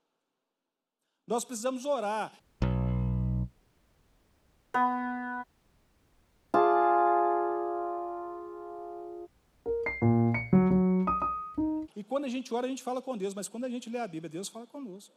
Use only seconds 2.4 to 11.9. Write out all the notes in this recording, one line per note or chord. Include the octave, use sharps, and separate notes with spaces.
B1
B3
F4 G#4 D5 A5
A#4
C7
A#2
C#7
F#3
F#3
D#6
D#6
D#4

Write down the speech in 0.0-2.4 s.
Nós precisamos orar.